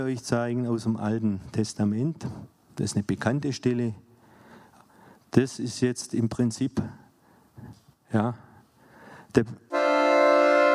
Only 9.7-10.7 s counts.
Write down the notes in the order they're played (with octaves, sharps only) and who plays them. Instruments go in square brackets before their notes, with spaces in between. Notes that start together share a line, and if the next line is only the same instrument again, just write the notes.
[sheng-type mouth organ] D4 F4 C5 E5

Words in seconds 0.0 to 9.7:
euch zeigen aus dem Alten Testament. Das ist eine bekannte Stelle. Das ist jetzt im Prinzip ja, der